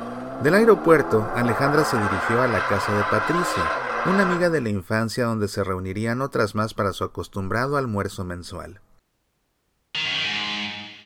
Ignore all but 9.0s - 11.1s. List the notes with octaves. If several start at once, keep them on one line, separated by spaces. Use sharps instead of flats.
D#3
F#2
D#3
G#2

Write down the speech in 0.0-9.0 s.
Del aeropuerto, Alejandra se dirigió a la casa de Patricia, una amiga de la infancia donde se reunirían otras más para su acostumbrado almuerzo mensual.